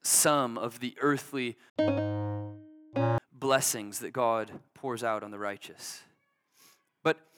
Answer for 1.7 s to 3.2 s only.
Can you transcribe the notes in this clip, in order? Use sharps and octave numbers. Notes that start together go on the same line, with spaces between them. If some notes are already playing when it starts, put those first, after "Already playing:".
G#2 D#4
C#4
D#4
A#2 C#4